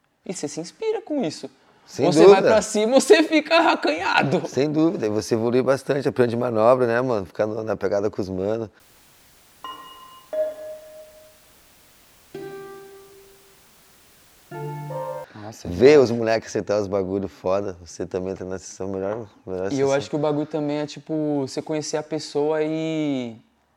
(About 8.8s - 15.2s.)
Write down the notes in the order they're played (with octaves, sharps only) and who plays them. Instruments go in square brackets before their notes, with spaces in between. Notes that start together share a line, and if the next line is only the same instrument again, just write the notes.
[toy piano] C6
D#5
[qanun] G4
[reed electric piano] D3 [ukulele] F4 A4
[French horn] C5 [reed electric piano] D5 A#5